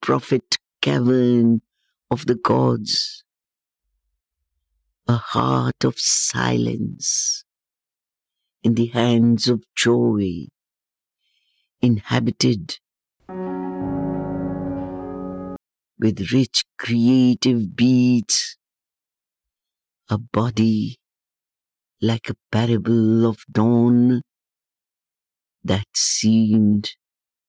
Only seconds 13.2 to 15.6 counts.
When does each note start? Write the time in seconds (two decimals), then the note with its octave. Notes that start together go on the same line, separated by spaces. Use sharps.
13.29 F#3
13.46 C#4
13.63 C#4
13.80 G#1
13.97 F#3
14.14 C#4
14.31 F#2
14.48 C#4
14.64 F#2
14.81 F#3
14.99 G#4
15.15 F#2
15.32 G#4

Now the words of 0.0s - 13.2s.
prophet cavern of the gods, a heart of silence in the hands of joy, inhabited